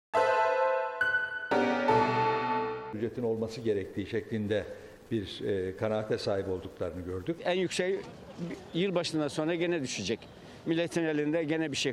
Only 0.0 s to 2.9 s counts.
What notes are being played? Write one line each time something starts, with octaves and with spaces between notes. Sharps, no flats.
B4 C5 E5 A5
F#6
B3 C#4 D4 G4 A#5
C2 B2 A4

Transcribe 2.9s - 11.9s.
ücretin olması gerektiği şeklinde bir e, kanaate sahip olduklarını gördük. En yüksek yılbaşından sonra gene düşecek. Milletin elinde gene bir şey